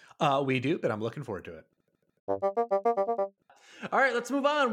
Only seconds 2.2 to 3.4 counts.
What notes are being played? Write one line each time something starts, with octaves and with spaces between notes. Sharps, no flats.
G2
G3
A#3
G3
A#3
G3
A#3
G3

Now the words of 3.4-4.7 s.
All right, let's move on.